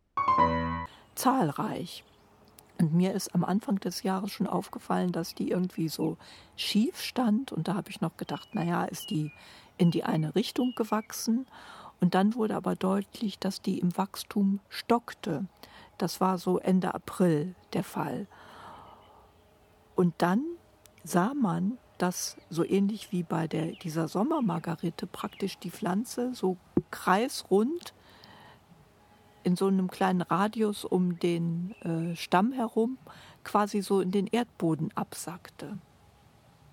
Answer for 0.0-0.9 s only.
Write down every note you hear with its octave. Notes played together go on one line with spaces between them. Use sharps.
C#6
C6
E2 B5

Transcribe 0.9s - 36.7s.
zahlreich. Und mir ist am Anfang des Jahres schon aufgefallen, dass die irgendwie so schief stand. Und da habe ich noch gedacht, naja, ist die in die eine Richtung gewachsen. Und dann wurde aber deutlich, dass die im Wachstum stockte. Das war so Ende April der Fall. Und dann sah man, dass so ähnlich wie bei der, dieser Sommermargarite praktisch die Pflanze so kreisrund in so einem kleinen Radius um den äh, Stamm herum quasi so in den Erdboden absackte.